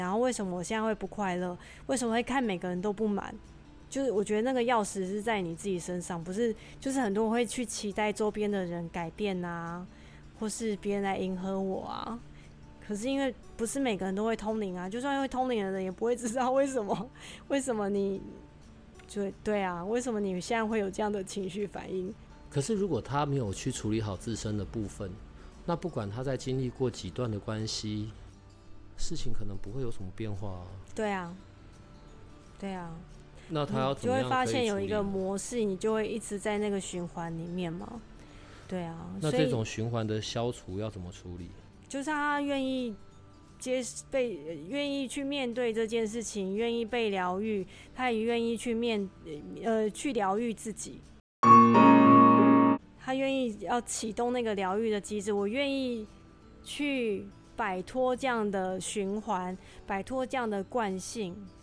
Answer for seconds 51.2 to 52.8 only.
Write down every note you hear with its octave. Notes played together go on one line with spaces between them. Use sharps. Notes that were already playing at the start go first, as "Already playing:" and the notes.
A#2 C#6
G#3 C#4 A#5
A#2
G#3 C#4